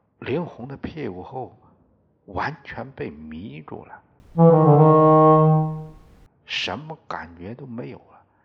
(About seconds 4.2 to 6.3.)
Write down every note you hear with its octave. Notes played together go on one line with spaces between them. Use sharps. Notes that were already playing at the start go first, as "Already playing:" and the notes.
E3
D#3
D3
D#3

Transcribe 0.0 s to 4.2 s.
林红的屁股后，完全被迷住了，